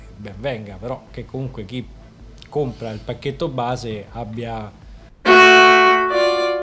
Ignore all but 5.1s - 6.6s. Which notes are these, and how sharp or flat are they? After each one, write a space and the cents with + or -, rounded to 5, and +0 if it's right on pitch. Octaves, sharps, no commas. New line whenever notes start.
A3 +10 F#4 +0
F4 +15 D5 +0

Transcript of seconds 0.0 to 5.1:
ben venga, però che comunque chi compra il pacchetto base abbia